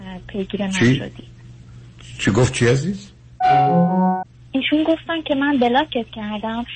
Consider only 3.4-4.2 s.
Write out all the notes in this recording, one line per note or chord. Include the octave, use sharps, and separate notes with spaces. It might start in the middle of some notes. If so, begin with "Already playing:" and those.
Already playing: F#5
C#3
F3
F#3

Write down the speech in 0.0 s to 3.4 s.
پیگیر من؟ شدی. چی گفت چی عزیز؟